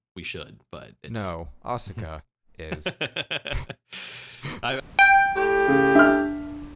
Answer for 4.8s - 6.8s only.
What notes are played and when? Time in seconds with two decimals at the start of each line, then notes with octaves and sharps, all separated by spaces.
4.99 G5
5.36 A2 G4
5.68 C#3
5.95 D4 E5 F6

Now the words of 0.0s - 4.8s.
we should, but it's... No, Asuka is. I-